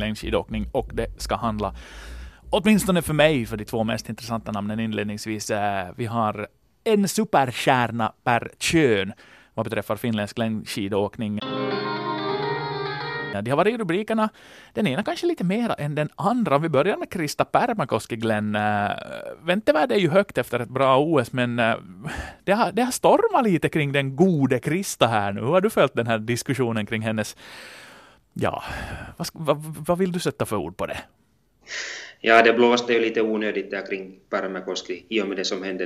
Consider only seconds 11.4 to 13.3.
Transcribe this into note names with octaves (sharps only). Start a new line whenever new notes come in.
C3 D#3 G#3 C4
G3
F4
D#4
F4
D#4
G4
D2 C3 D#3 G#4
A#4
G#4
G4
G#4
A#4
D3 G#3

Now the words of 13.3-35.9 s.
Eh, de har varit i rubrikerna, den ena kanske lite mera än den andra. Om vi börjar med Krista Pärmäkoski, Glenn. Eh, väntevärde är ju högt efter ett bra OS, men eh, det, har, det har stormat lite kring den gode Krista här nu. Hur har du följt den här diskussionen kring hennes Ja, vad, vad, vad vill du sätta för ord på det? Ja, det blåste ju lite onödigt där kring Pärmäkoski i och med det som hände